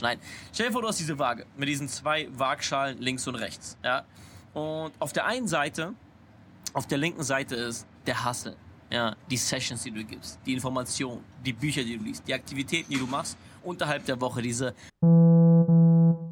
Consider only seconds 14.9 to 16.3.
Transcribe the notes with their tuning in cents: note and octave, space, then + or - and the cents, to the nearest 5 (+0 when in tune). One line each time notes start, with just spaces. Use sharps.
E3 +20
E3 +10